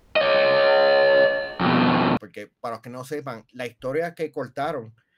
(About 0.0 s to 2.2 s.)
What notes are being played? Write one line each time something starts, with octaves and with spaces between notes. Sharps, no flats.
C#5 D#5
F2 B2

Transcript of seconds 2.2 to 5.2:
Porque para los que no sepan, la historia que cortaron